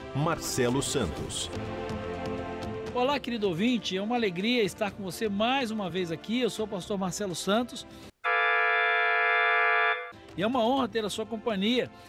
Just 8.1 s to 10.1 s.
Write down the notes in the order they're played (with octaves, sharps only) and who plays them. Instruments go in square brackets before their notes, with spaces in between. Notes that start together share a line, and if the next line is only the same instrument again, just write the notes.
[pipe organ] A4 B4 F5 G#5 D6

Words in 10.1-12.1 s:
e é uma honra ter a sua companhia